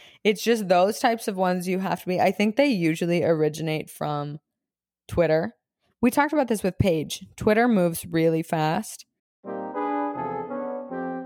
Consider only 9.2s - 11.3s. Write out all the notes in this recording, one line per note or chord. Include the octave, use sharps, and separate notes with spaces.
A#2 G3 A#3 C4 D#4 G4
D4 G#4 B4
E2 C3 F3 G#4 A4
B3 C#4 D4
F2 C4 G4